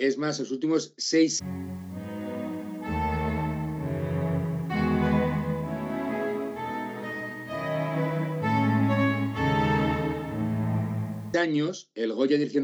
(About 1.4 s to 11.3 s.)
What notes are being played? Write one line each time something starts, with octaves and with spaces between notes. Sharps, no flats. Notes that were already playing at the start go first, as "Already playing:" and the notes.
Already playing: F#2 C#3 F#3
G#2 F#3 B3 D#4
D#2 D#3 A3 A4
F#2 C#3 E3
E2 D#3 G#3 B3 F#4
B4
B2 A3 C#4 E4
G#4
B2 G#3 D#4 A4
D#5
D#3 F#3 C#4 E4 D#5
B4
A2 G#3 C#4 A4
C#5
D#2 C#3 G#3 D#4 A4
A2 E3 G#3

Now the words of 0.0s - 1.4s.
es más, en los últimos seis